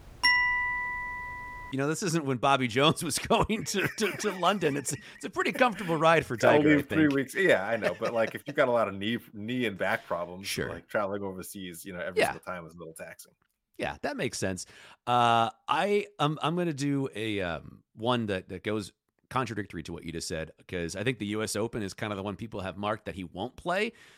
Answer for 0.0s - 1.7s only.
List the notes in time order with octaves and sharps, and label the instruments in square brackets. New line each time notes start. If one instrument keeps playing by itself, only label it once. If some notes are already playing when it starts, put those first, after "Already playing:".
[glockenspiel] B5 B6